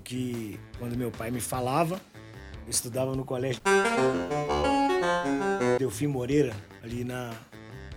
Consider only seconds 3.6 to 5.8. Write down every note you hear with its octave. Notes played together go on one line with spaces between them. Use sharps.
G3
A#3
C3
F2
D3
D2
C#4
F#4
F3
C#3
G3
B2